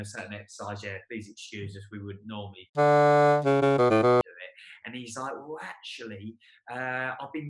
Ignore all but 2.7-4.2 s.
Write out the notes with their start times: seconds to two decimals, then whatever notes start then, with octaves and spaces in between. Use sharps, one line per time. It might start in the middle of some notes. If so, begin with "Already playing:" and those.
2.77 D3
3.45 C#3
3.62 C#3
3.78 B2
3.91 A2
4.03 B2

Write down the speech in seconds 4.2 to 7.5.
do it. And he's like, well, actually, uh, I've been